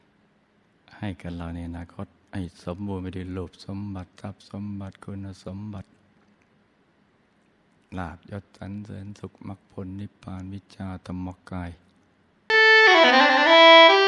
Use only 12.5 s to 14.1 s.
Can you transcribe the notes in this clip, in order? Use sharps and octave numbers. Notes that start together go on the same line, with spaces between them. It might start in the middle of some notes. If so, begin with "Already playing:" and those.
Already playing: A4
F#4
E4
B3
C4
D4
C4
D4
E4
G4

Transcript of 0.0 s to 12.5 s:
ให้กันเราในอนาคตไอ้สมบูรณ์ไปด้วยลบสมบัติทรัพย์สมบัติคุณสมบัติลาบยศสันเสริญสุขมรรคผลนิพพานวิชาธรรมกาย